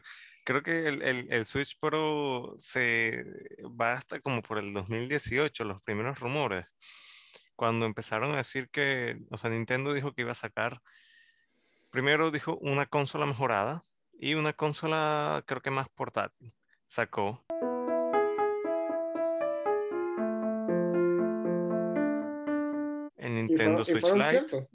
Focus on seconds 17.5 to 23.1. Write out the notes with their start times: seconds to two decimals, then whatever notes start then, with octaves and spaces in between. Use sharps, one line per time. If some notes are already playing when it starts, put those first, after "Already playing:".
Already playing: E4
17.62 B3
17.88 E4
18.13 G#4
18.38 G#4
18.64 E4
18.89 E4
19.15 E4
19.41 D5
19.66 G#4
19.91 F4
20.17 A3
20.42 A3
20.68 F3
20.94 F4
21.19 A3
21.45 F3
21.70 A3
21.96 D4
22.22 D4
22.47 D4
22.73 D4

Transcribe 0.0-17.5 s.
fue, creo que el, el- el Switch Pro se va hasta como por el 2018, los primeros rumores, cuando empezaron a decir que, o sea, Nintendo dijo que iba a sacar, primero dijo una consola mejorada y una consola creo que más portátil. Sacó